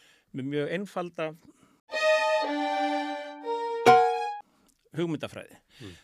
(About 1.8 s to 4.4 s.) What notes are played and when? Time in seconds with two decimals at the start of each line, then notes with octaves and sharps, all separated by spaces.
1.92 D#5 A5
2.47 D4 G5
3.43 A#4
3.86 A#4 F#5 G#5 C6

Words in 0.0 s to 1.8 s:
með mjög einfalda